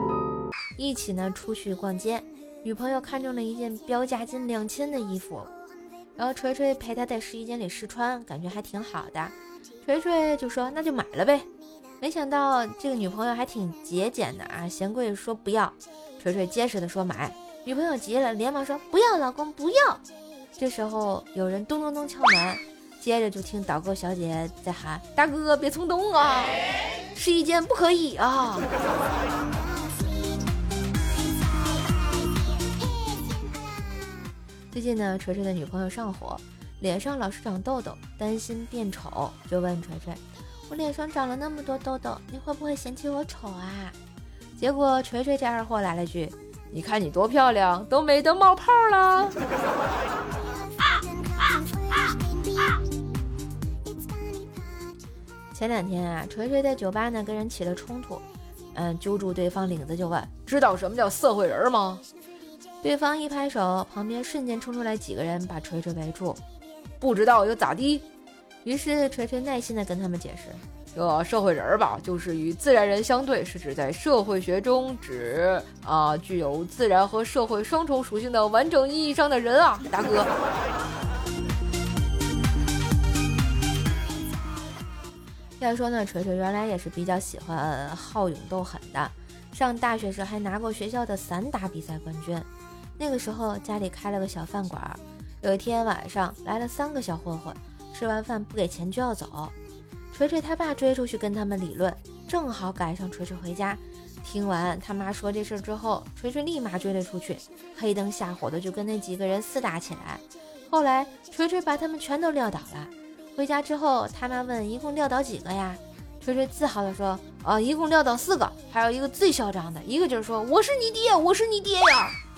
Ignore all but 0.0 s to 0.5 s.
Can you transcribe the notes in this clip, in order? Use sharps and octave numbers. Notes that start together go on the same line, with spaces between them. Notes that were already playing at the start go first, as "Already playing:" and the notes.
Already playing: D2 C3 F3 A3 A#5 B5
D#6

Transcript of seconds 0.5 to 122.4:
一起呢出去逛街。女朋友看中了一件标价近两千的衣服，然后锤锤陪她在试衣间里试穿，感觉还挺好的。锤锤就说那就买了呗。没想到这个女朋友还挺节俭的啊，嫌贵说不要，锤锤结实的说买。女朋友急了，连忙说：“不要，老公，不要！”这时候有人咚咚咚敲门，接着就听导购小姐在喊：“大哥，别冲动啊，试衣间不可以啊！”最近呢，锤锤的女朋友上火，脸上老是长痘痘，担心变丑，就问锤锤：“我脸上长了那么多痘痘，你会不会嫌弃我丑啊？”结果锤锤这二货来了句。你看你多漂亮，都美得冒泡了。前两天啊，锤锤在酒吧呢跟人起了冲突，嗯，揪住对方领子就问：“知道什么叫社会人吗？”对方一拍手，旁边瞬间冲出来几个人把锤锤围住。不知道又咋地？于是锤锤耐心的跟他们解释。这社会人儿吧，就是与自然人相对，是指在社会学中指啊具有自然和社会双重属性的完整意义上的人啊，大哥。要说呢，锤锤原来也是比较喜欢好勇斗狠的，上大学时还拿过学校的散打比赛冠军。那个时候家里开了个小饭馆，有一天晚上来了三个小混混，吃完饭不给钱就要走。锤锤他爸追出去跟他们理论：“正好赶上锤锤回家。听完他妈说这事之后，锤锤立马追了出去，黑灯瞎火的就跟那几个人厮打起来。后来锤锤把他们全都撂倒了。回家之后，他妈问一共撂倒几个呀？锤锤自豪的说：“啊，一共撂倒四个，还有一个最嚣张的，一个就是说我是你爹，我是你爹呀。”